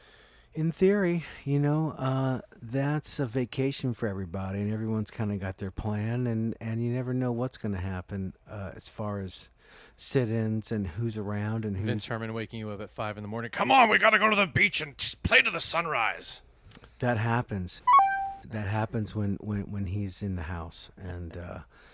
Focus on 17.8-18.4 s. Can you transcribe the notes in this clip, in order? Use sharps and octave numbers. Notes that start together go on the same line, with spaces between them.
B5
C#6
G5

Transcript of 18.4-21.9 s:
That happens when, when, when he's in the house, and uh,